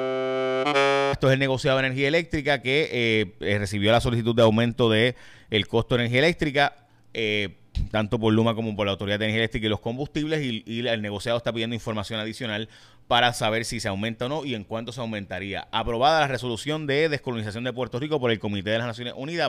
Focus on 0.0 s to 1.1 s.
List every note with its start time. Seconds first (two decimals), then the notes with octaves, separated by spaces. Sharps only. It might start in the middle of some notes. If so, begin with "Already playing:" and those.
Already playing: C3
0.65 D3
0.73 C#3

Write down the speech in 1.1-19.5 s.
Esto es el negociado de energía eléctrica que eh, recibió la solicitud de aumento de el costo de energía eléctrica. Tanto por Luma como por la Autoridad de Energía y los combustibles, y, el negociado está pidiendo información adicional para saber si se aumenta o no y en cuánto se aumentaría. Aprobada la resolución de descolonización de Puerto Rico por el Comité de las Naciones Unidas,